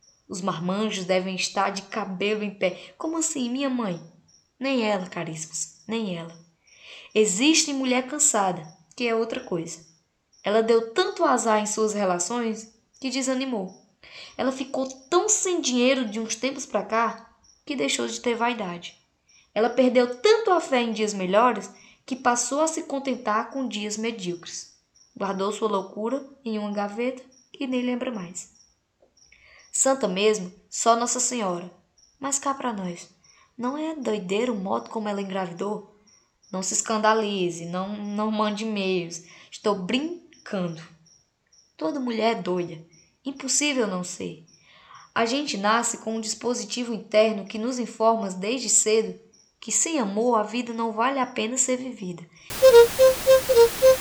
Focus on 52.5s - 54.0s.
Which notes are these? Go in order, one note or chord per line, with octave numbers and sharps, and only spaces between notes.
C5
A#4
C5
C5
C5
A#4
C5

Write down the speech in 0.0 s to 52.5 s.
Os marmanjos devem estar de cabelo em pé. Como assim, minha mãe? Nem ela, caríssimos, nem ela. Existe mulher cansada, que é outra coisa. Ela deu tanto azar em suas relações que desanimou. Ela ficou tão sem dinheiro de uns tempos para cá que deixou de ter vaidade. Ela perdeu tanto a fé em dias melhores que passou a se contentar com dias medíocres. Guardou sua loucura em uma gaveta e nem lembra mais. Santa mesmo, só Nossa Senhora. Mas cá para nós, não é doideira o modo como ela engravidou? Não se escandalize, não, não mande e-mails. Estou brincando. Toda mulher é doida. Impossível não ser. A gente nasce com um dispositivo interno que nos informa desde cedo que sem amor a vida não vale a pena ser vivida,